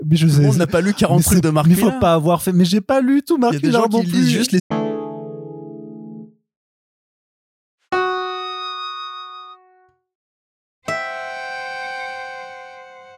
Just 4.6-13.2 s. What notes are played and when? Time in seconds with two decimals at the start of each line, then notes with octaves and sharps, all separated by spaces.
4.70 D3 E3 A3 G#4
7.92 F#4 D#6
10.88 C5 E5 F#5 G5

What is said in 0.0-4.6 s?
Mais je Tout le sais. monde n'a pas lu 40 mais trucs de Marc Mais faut pas avoir fait. Mais j'ai pas lu tout Il Marc y a des gens qui lisent juste les